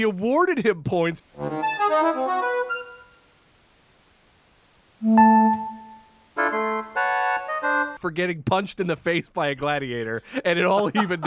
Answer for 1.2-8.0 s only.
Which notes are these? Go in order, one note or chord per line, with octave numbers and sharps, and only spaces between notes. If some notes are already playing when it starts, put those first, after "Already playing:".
D2
D#3
A5
G#4
D#4
E4
C4
F#4
B4
F6
A3
A5
D4 E4 F4 A4
A3 C6
B4 C#5 F#5 A5
D#5
D4 C5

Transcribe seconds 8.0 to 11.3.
for getting punched in the face by a gladiator, and it all evened